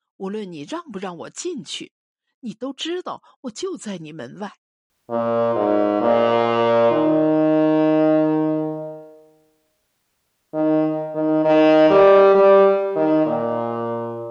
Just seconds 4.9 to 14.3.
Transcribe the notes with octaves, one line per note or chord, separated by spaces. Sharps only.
A#2
G#2
A#2
D#3
D#3
D#3
D#3
G3
G3
D#3
A#2